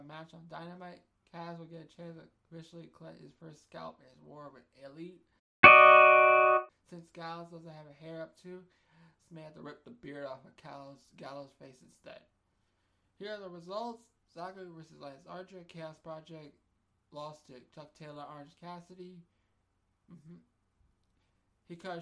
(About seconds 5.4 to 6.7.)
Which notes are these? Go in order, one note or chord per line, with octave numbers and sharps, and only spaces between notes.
F#4 D5 D#5